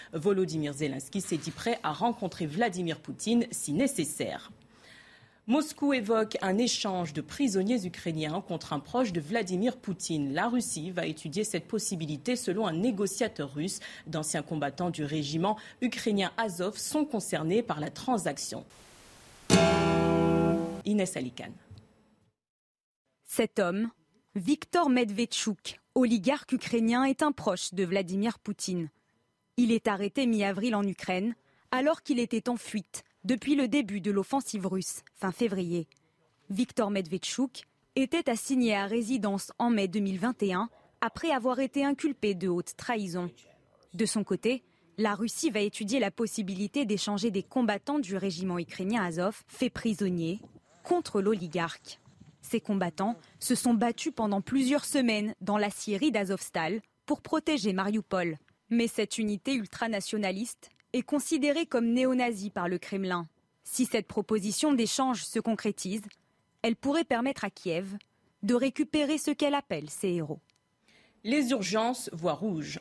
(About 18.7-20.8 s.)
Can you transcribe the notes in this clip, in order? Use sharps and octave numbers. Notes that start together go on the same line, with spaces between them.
E2 E3 G3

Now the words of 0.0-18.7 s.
Volodymyr Zelensky s'est dit prêt à rencontrer Vladimir Poutine si nécessaire. Moscou évoque un échange de prisonniers ukrainiens contre un proche de Vladimir Poutine. La Russie va étudier cette possibilité selon un négociateur russe. D'anciens combattants du régiment ukrainien Azov sont concernés par la transaction.